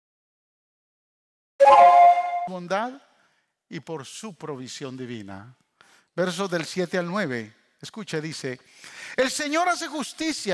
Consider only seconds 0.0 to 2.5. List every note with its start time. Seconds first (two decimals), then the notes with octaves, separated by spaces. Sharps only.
1.60 C#5
1.66 G#5
1.71 C6
1.77 F5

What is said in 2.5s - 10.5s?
bondad y por su provisión divina. Versos del 7 al 9. Escuche, dice, el Señor hace justicia